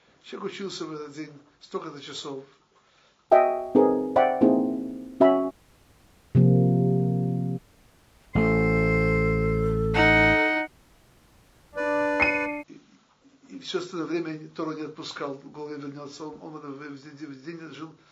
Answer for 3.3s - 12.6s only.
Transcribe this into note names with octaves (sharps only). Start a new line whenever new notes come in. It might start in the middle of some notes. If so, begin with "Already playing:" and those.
F#4 D#5 E5 G5 G#5
C4 D#4 G#4 A#4 B4
C5 D5 E5 F#5 G5 B5
A#3 C4 D#4 E4 G#4
C#4 F#4 E5 G#5 B5
C3 F3 A#3
A1 A3 A4 C5
D#4 F#5
D4 B4 D5
C7 C#7 D#7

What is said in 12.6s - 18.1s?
и все остальное время Тору не отпускал, в голове вернется, он, он в день жил